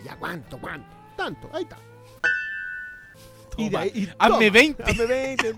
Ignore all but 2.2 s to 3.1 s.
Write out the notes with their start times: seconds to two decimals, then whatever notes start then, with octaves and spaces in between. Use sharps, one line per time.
2.24 F#6 G6 A6 E7